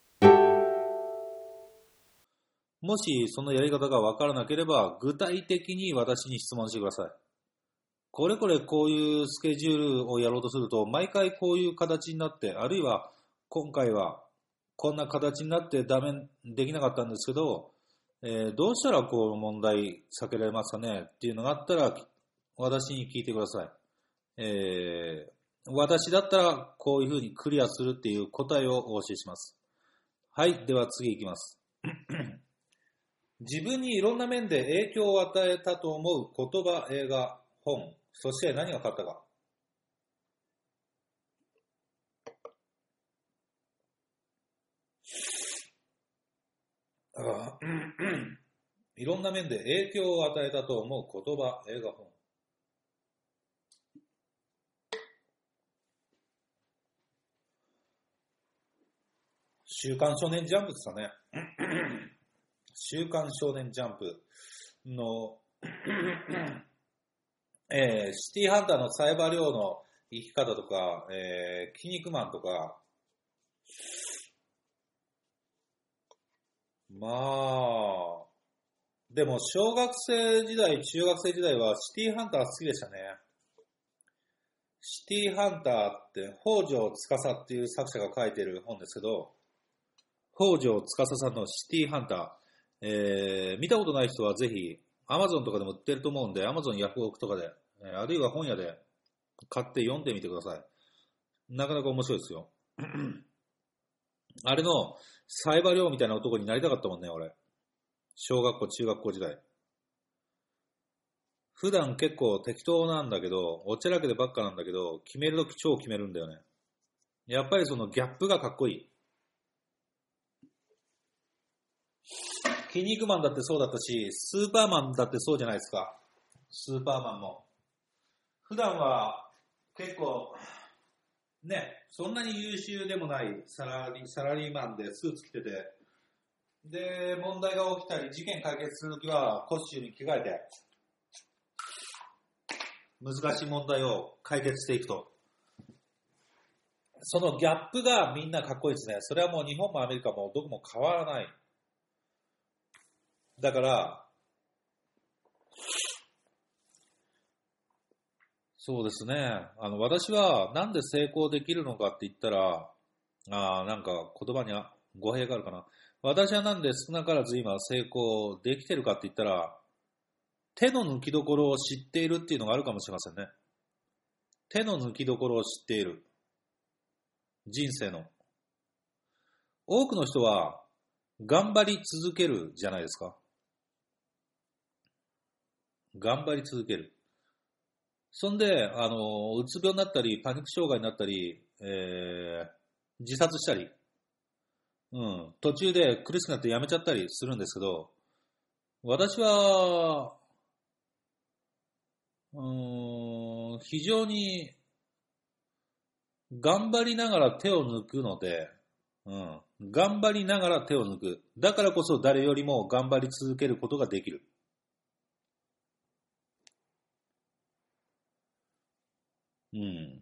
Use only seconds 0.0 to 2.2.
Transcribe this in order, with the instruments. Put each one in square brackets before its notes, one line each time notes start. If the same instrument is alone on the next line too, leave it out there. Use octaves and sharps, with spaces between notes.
[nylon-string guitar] F#4 G4 A4 E5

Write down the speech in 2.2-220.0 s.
う。もしそのやり方がわからなければ、具体的に私に質問してください。これこれこういうスケジュールをやろうとすると、毎回こういう形になって、あるいは今回はこんな形になってダメ、できなかったんですけど、えーどうしたらこう問題避けられますかね？っていうのがあったら、私に聞いてください。えー私だったらこういうふうにクリアするっていう答えをお教えします。はい、では次いきます。自分にいろんな面で影響を与えたと思う言葉、映画、本、そして何が勝ったか。いろんな面で影響を与えたと思う言葉、映画、本。週刊少年ジャンプですかね。週刊少年ジャンプの、えーシティハンターのサイバー寮の生き方とか、えー、筋肉マンとか、まあ、でも小学生時代、中学生時代はシティハンター好きでしたね。シティハンターって北条司っていう作者が書いてる本ですけど、北条司さんのシティハンター、えー、見たことない人はぜひ、アマゾンとかでも売ってると思うんで、アマゾンヤフオクとかで、えーあるいは本屋で買って読んでみてください。なかなか面白いですよ。あれの、サイバー寮みたいな男になりたかったもんね、俺。小学校、中学校時代。普段結構適当なんだけど、おちゃらけでばっかなんだけど、決めるとき超決めるんだよね。やっぱりそのギャップがかっこいい。筋肉マンだってそうだったし、スーパーマンだってそうじゃないですか。スーパーマンも。普段は結構、ね、そんなに優秀でもないサラリサラリーマンでスーツ着てて、で、問題が起きたり、事件解決するときはコスチュームに着替えて、難しい問題を解決していくと。そのギャップがみんなかっこいいですね。それはもう日本もアメリカもどこも変わらない。だから、そうですね。あの、私はなんで成功できるのかって言ったら、あーなんか言葉には語弊があるかな。私はなんで少なからず今成功できてるかって言ったら、手の抜きどころを知っているっていうのがあるかもしれませんね。手の抜きどころを知っている。人生の。多くの人は頑張り続けるじゃないですか。頑張り続ける。そんで、あの、うつ病になったり、パニック障害になったり、えー、自殺したり、うん、途中で苦しくなってやめちゃったりするんですけど、私は、うん、非常に頑張りながら手を抜くので、うん、頑張りながら手を抜く。だからこそ誰よりも頑張り続けることができる。うん。